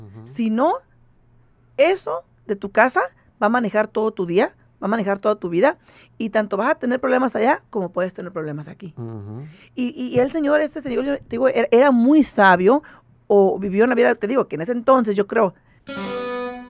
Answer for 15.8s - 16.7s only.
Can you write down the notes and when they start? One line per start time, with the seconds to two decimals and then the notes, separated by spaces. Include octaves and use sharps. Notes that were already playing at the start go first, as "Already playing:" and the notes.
15.89 C#4
15.97 G3
16.05 B3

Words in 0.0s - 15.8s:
Si no, eso de tu casa va a manejar todo tu día, va a manejar toda tu vida y tanto vas a tener problemas allá como puedes tener problemas aquí. y, el Señor, este Señor, digo, era, muy sabio o vivió una vida, te digo, que en ese entonces yo creo,